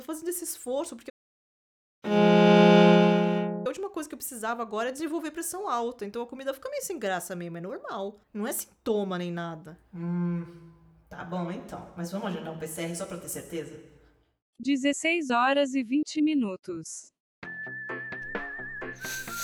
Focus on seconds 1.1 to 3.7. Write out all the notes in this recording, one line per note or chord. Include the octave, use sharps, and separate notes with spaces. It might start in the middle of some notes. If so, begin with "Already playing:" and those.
F3 G#3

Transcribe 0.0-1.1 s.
tô fazendo esse esforço, porque